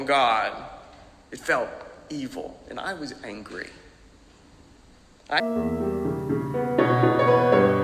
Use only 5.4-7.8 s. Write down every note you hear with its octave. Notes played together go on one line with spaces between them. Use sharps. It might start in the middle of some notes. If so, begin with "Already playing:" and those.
Already playing: A#3 E5
E2
G3
C#3
C#3
B3
B2 C#5
B2
C#5
B3 B4
G2 C#5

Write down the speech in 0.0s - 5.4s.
God. It felt evil, and I was angry. I